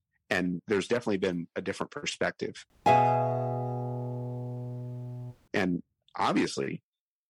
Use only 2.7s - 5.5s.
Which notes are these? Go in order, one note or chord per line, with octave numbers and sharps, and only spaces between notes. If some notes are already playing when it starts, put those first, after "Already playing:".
B2 G#4 E5 F5 G#5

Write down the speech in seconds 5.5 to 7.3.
And obviously,